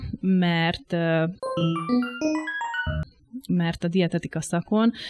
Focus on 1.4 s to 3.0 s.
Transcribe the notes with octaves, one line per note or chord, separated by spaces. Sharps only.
C5
E3
D6
B3
F6
D#4
B5
G#6
A#5
F#6
D#2